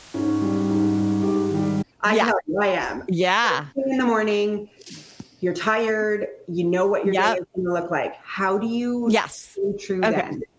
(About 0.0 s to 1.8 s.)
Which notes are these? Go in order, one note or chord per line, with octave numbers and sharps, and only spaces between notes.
G#2 C#4
G3
G#2
G3
G#2 G4
D#3 G3